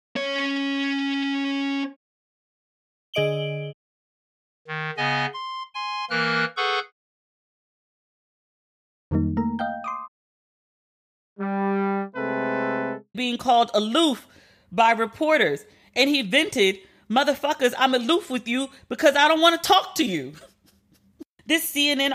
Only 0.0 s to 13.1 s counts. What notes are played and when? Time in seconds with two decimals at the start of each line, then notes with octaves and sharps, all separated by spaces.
0.16 C#4 C#5
3.14 D3 G#4 D#5 D7 F#7 G7
4.68 D#3
4.97 C#3 B3 D#5 G#5
5.33 C6
5.74 G#5 C6
6.10 E3 A#3 A#4 F6 F#6
6.57 G#4 A4 B4 F#5 C#6 G6
9.11 F2 D#3 F#3 G3 A#3 D#4
9.37 A3 A#3 A#5
9.59 D#5 F5 G5 G6
9.84 C6 D6 D#6
11.39 G3
12.15 C3 G#3 A3 C4 A4 B4